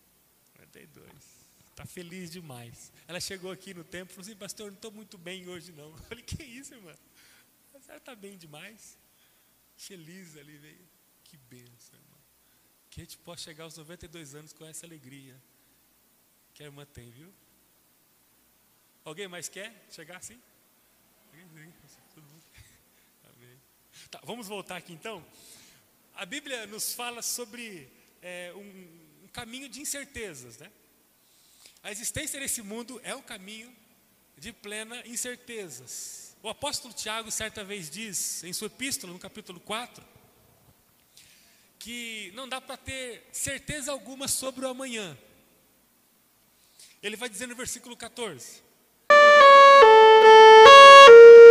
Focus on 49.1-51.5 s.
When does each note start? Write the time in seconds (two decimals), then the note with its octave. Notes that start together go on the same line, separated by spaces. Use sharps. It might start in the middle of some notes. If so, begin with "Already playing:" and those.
Already playing: D5
49.40 C#5
49.82 A4
50.24 A4
50.65 C#5
51.08 A#4